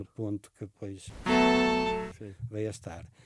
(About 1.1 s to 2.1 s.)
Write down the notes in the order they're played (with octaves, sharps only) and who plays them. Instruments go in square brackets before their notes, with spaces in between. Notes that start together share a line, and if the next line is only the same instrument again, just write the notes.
[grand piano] F#3 A3 [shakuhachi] B3 [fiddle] A4 A5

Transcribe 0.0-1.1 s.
claro. ponto que depois